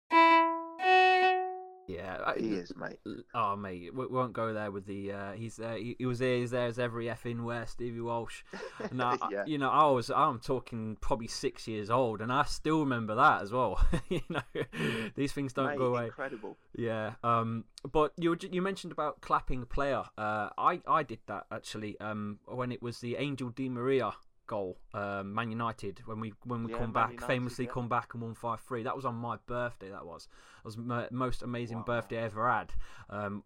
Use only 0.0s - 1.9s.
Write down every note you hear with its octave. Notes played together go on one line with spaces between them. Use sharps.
E4
F#4